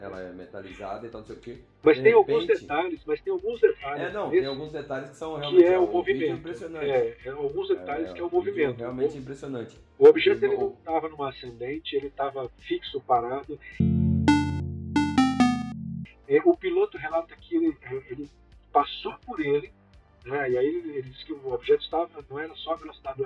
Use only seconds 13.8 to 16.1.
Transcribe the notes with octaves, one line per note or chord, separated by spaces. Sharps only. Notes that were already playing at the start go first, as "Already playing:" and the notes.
Already playing: F2 C#3 F3 A3
D4
D4
C4
B3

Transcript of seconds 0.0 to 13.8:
Ela é metalizada, então não sei o que. Mas de tem repente... alguns detalhes, mas tem alguns detalhes. É, não, tem alguns detalhes que são realmente que é o movimento. impressionante. É, é, alguns detalhes é, que é o movimento. Realmente impressionante. O objeto ele não estava numa ascendente, ele estava fixo, parado.